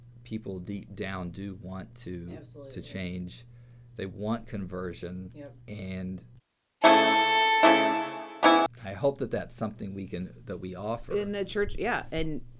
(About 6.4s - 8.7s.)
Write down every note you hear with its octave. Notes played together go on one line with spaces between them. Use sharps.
C#3 A3 E4 A4
C#3 A3 E4
C#3 E3 B3 E4